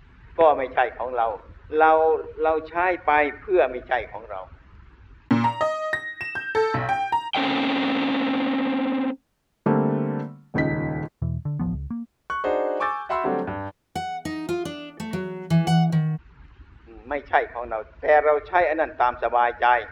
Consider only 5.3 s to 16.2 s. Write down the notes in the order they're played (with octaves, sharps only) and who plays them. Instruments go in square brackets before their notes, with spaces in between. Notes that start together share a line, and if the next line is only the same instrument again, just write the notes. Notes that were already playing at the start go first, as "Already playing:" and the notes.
[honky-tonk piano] A#2
A#5
D#5
A#6
E7
G6
A4
B1
G5
A#5
[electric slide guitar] A#3 C4 C#4 A4 D#5 G5
[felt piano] D3 G3 A3 A#3 C4
D#1 C#2 D#4 B6
[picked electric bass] E2 B2 E3
D3
D1 A1 F3 B3
C#2
A#3
[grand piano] C#6 F#6
D4 D#4 F#4 G#4 C5
G#5 C#6 D6 E6 G6 A6
F#4 E5 F#5 B5 C6 E6
D3 F#3 G3 A3 C4 D4
G2
[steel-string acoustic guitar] F#5
D#4
F4
D4
A3
F#3
E3
F#5
D#3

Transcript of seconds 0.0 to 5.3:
ก็ไม่ใช่ของเราเราเราใช้ไปเพื่อไม่ใช่ของเรา